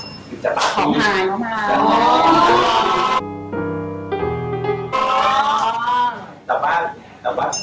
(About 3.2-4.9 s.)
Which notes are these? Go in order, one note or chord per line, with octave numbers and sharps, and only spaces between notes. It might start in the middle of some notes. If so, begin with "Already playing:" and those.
Already playing: G2 E3 G#4
G2 E3 A#4
G4
E2 B2 G#4
G4
G#4
G4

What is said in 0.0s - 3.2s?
คือจะปาของที่หายมาก